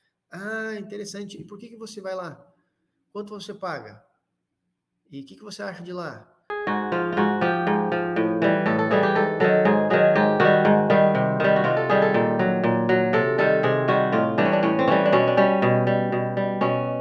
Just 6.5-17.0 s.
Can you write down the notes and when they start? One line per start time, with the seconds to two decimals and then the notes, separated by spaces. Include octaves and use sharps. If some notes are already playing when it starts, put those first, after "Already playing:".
Already playing: G#4
6.67 G#2 F#4
6.92 F3 F4
7.13 G#2 F4 F#4
7.41 F3 G4
7.67 G#2
7.92 F3
8.16 A2
8.42 E3 G3
8.66 A2 A4
8.79 A4
8.91 E3 G3 G#4
9.03 G4
9.15 G#2 A4
9.40 D#3 F#3 A4
9.65 G#2 G#4
9.90 D#3 F#3 G#4
10.15 G#2 G4
10.40 D#3 F#4
10.45 G3
10.65 G#2
10.90 D#3 G3
11.15 C3
11.40 D#3 G3
11.56 F#4
11.64 C3 F4
11.77 A4
11.89 D#3 G3 G#4
12.02 A4
12.14 A#2
12.39 F#3
12.63 A#2
12.89 F#3
13.13 C3 A4
13.38 D#3 G3 A4
13.63 C3 G#4
13.88 D#3 G3 F#4
14.12 A2 F4
14.38 E3 G3 D4
14.45 C#4
14.53 D4
14.63 A2 C#4
14.79 C4
14.87 E3 G3 C#4
15.06 D4
15.13 B2 C#4
15.27 D4
15.37 G3 C#4
15.62 B2
15.87 G3
16.12 B2
16.37 G3
16.61 B2 C#4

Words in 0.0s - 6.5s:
Ah, interessante. E por que, que você vai lá? Quanto você paga? E o que, que você acha de lá?